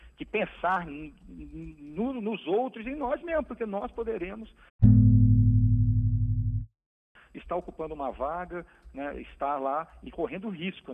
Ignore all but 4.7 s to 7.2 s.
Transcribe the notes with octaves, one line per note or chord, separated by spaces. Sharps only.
G1 A2 G#3 B3